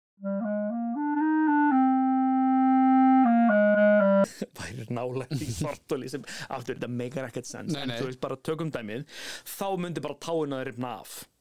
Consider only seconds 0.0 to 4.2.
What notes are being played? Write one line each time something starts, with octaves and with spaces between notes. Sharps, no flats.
G3
A#3
G#3
A#3
D4
D4
D#4
D4
C4
A#3
G#3
G#3
G3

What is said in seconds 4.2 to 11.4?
væri nálægt í svartóli sem aftur þetta meikar ekkert sens Nei, en þú veist bara tökum dæmið. Þá myndi bara táin að rifna af